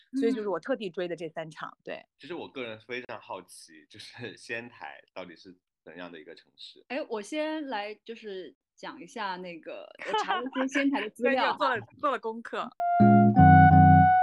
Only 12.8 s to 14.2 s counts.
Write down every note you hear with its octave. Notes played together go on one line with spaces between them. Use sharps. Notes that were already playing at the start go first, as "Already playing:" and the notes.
Already playing: F5
A#2 G#3 C#4 F4
F#2 D#3 F#3 C4 F#5
F#2 D#3 F#3 C4 F#5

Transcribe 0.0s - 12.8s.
所以就是我特地追的这三场。对，其实我个人非常好奇，就是 仙台到底是怎样的一个城市？哎，我先来就是。讲一下那个， 我查了一些仙台的资料，做了做了功课。